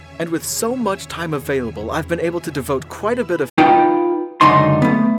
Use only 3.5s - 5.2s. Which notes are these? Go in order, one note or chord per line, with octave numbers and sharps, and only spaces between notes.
D#4 F4 B4 G5
C#2 F#2 D3 D#4 C6
A3 B3